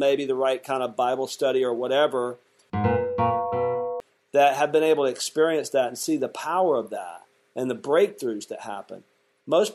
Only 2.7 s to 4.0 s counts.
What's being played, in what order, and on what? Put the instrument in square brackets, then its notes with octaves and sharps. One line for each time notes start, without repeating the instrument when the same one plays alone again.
[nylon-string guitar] G#2
[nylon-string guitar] A#2 [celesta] B4
[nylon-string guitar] A#2 [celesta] F5 A#5 C#6
[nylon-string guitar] B2 [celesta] B4